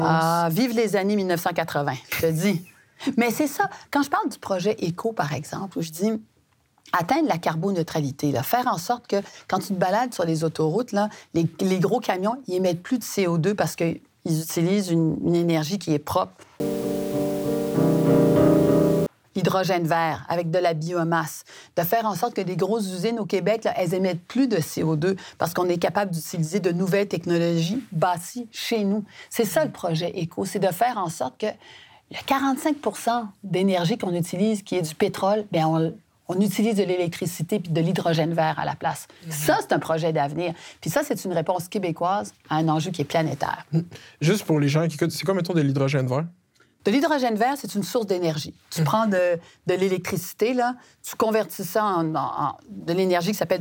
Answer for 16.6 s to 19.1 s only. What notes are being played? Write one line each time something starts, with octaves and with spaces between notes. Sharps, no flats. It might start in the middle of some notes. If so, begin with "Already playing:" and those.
Already playing: D3 G3 A#3
D3 G3 A#3
D3 G3 A#3
D3 G3 A#3
C#3 E3 G3 A#3 D#4
C#3 E3 G3 A#3 D#4
C#3 E3 G3 A#3 D#4
C#3 E3 G3 A#3 D#4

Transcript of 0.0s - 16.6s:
Ah, vive les années 1980, je te dis. Mais c'est ça. Quand je parle du projet éco, par exemple, où je dis atteindre la carboneutralité, là, faire en sorte que quand tu te balades sur les autoroutes, là, les, les gros camions, ils émettent plus de CO2 parce qu'ils utilisent une, une énergie qui est propre